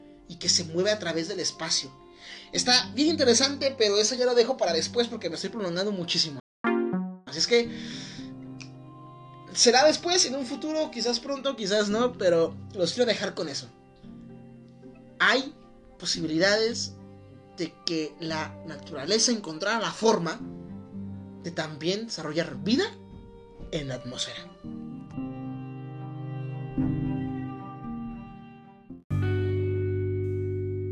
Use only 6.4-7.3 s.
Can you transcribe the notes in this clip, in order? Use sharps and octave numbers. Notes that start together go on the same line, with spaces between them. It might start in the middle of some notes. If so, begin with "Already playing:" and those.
A#3 C#4 F4 G4
F#3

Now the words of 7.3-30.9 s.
Así es que será después, en un futuro, quizás pronto, quizás no, pero los quiero dejar con eso. Hay posibilidades de que la naturaleza encontrara la forma de también desarrollar vida en la atmósfera.